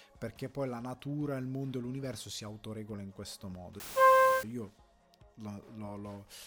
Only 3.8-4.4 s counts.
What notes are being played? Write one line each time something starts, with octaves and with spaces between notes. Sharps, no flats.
C5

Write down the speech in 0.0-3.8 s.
perché poi la natura, il mondo e l'universo si autoregola in questo modo.